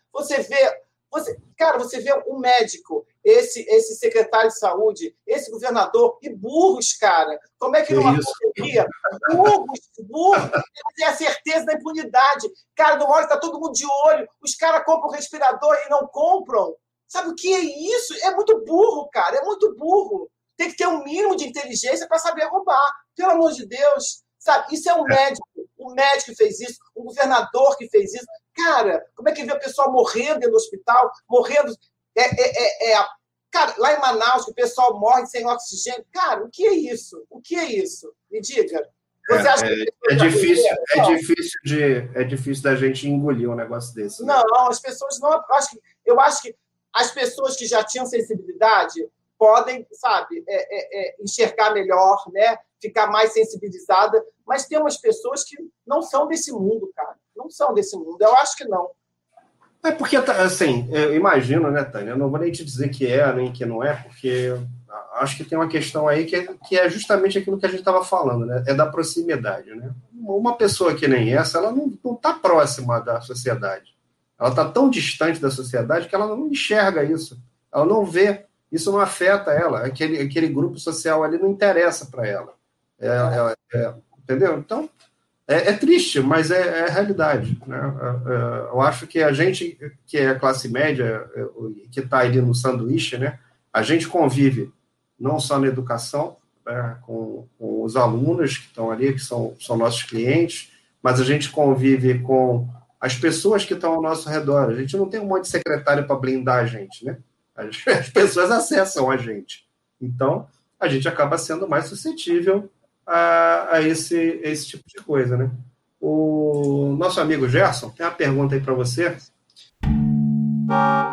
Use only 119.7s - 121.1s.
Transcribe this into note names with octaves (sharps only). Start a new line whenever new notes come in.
D3 A3
C#4 G4 A#4